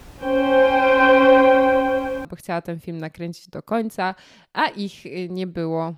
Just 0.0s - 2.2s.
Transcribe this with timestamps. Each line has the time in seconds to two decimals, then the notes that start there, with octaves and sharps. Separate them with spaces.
0.21 C#4 C5 G5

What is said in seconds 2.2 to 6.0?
bo chciała ten film nakręcić do końca, a ich y, nie było.